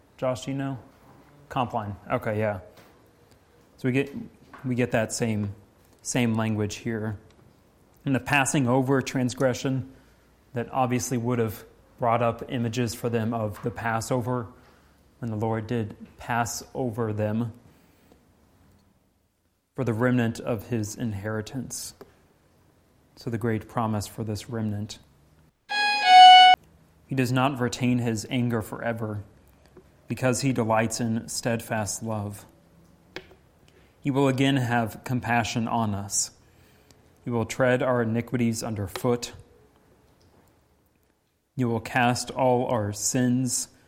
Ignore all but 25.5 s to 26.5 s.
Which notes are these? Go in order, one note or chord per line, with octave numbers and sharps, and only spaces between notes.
G#5
F#5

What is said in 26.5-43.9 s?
He does not retain his anger forever because he delights in steadfast love. He will again have compassion on us. He will tread our iniquities underfoot. You will cast all our sins